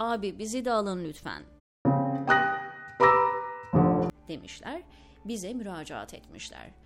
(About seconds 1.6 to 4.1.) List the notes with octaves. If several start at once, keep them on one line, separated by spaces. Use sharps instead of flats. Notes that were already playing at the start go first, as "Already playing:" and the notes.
C#3 C4
G5 D#6 F#6 A#6
B4 A#5 B5 D6 E6 A#6
F1 A#1 D3